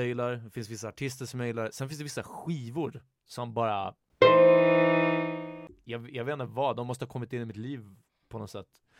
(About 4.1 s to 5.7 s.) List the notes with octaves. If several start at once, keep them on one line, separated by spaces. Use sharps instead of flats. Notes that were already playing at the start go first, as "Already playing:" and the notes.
E3 D#4 C5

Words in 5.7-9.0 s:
jag, jag vet inte vad, de måste ha kommit in i mitt liv på något sätt.